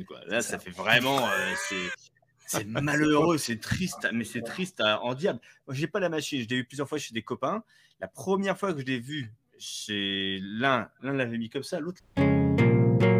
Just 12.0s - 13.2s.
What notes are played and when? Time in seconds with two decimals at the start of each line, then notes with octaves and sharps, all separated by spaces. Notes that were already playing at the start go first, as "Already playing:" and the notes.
12.17 F2 C#3 G#3 C#4
12.58 C2 A#2 F3 A#3
13.00 A#2 F#3 A#3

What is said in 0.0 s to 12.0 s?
Quoi. Là, ça ça. fait vraiment. euh, c'est- malheureux, c'est triste, mais c'est triste à- en diable. Moi, j'ai pas la machine. Je l'ai vu plusieurs fois chez des copains. La première fois que je l'ai vu chez l'un, l'un l'avait mis comme ça, l'autre